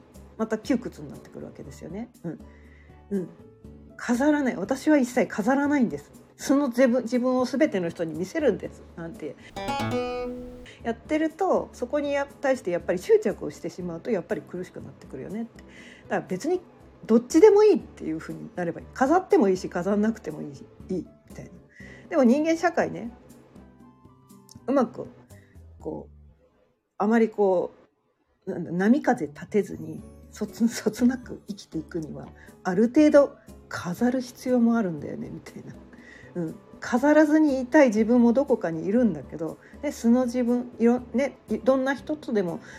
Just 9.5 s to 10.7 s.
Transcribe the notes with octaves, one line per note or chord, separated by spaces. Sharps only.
G3
C#4
A2
B3